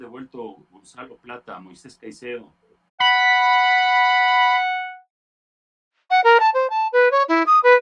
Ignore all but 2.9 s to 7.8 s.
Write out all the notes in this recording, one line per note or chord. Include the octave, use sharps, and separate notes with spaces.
F#5 B5
F#5
A#4
A5
C5
A5
B4
C#5
E4
D#6
B4